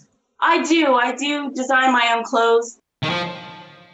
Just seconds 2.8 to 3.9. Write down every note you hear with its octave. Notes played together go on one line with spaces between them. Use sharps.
D#3
F3